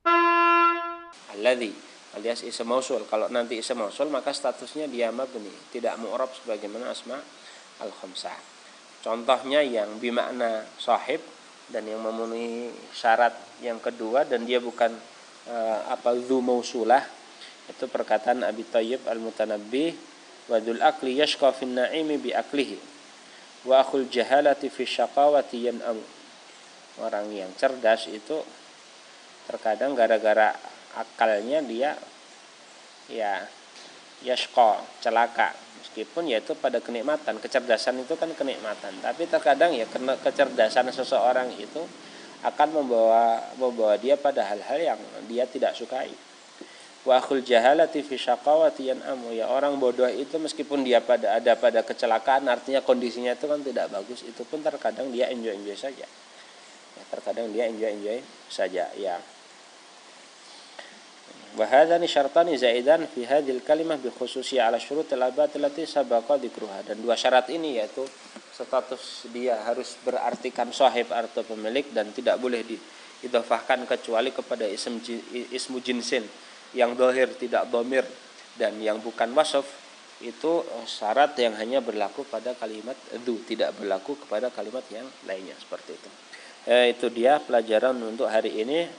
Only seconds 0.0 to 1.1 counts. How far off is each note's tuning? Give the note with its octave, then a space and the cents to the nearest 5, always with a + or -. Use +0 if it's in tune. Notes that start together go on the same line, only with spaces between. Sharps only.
F4 -40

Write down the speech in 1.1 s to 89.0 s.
alladhi alias isim mausul. Kalau nanti isim mausul maka statusnya dia mabni tidak mu'rab sebagaimana asma al khamsah contohnya yang bimakna sahib dan yang memenuhi syarat yang kedua dan dia bukan uh, apa dhu mausulah itu perkataan Abi Thayyib Al-Mutanabbi wadul akli yashqa fin na'imi bi aklihi wa akhul jahalati fi syaqawati yan'amu orang yang cerdas itu terkadang gara-gara akalnya dia ya yashqa celaka. Meskipun yaitu pada kenikmatan. Kecerdasan itu kan kenikmatan. Tapi terkadang ya karena kecerdasan seseorang itu akan membawa membawa dia pada hal-hal yang dia tidak sukai wa akhul jahalati fi syaqawati amu ya orang bodoh itu meskipun dia pada ada pada kecelakaan artinya kondisinya itu kan tidak bagus itu pun terkadang dia enjoy enjoy saja. Ya, terkadang dia enjoy enjoy saja ya. Wahadani syartani zaidan fi hadil kalimah bi khususi ala syurut al-abat allati sabaqa dzikruha. Dan dua syarat ini yaitu status dia harus berartikan sahib atau pemilik dan tidak boleh diidhafahkan kecuali kepada ism ismu jinsin yang dohir tidak domir dan yang bukan wasaf itu syarat yang hanya berlaku pada kalimat du tidak berlaku kepada kalimat yang lainnya seperti itu. E, itu dia pelajaran untuk hari ini.